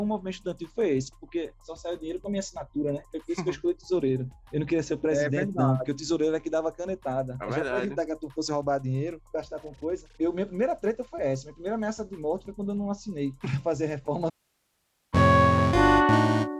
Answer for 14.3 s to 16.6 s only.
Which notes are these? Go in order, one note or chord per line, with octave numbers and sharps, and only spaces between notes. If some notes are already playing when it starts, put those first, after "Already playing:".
F2 A2 C3 C#5
G1 D4 F4 F#4
A2 D#4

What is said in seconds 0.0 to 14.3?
o movimento estudantil foi esse, porque só saiu dinheiro com a minha assinatura, né? Foi por isso que eu escolhi tesoureiro. Eu não queria ser o presidente, verdade. não, porque o tesoureiro é que dava canetada. É Já pra evitar que a tu fosse roubar dinheiro, gastar com coisa. Eu, minha primeira treta foi essa. Minha primeira ameaça de morte foi quando eu não assinei pra fazer reforma